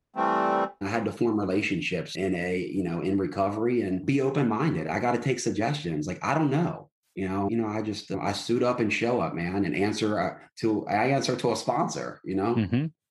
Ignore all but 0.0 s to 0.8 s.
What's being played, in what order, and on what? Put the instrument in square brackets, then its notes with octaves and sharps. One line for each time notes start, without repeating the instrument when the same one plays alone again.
[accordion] E3 G3 A3 C4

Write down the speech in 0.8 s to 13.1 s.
I had to form relationships in a, you know, in recovery and be open-minded. I got to take suggestions. Like, I don't know you know you know i just i suit up and show up man and answer uh, to i answer to a sponsor you know mm-hmm.